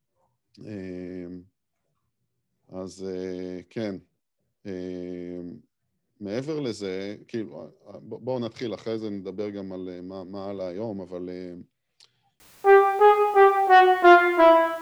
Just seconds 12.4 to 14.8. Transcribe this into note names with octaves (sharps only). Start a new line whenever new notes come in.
G4
G#4
G4
F#4
F4
E4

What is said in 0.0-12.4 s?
אמ, אז אה, כן, אמ, מעבר לזה, כאילו, בואו נתחיל, אחרי זה נדבר גם על אה, מה, מה הלאה היום, אבל אה,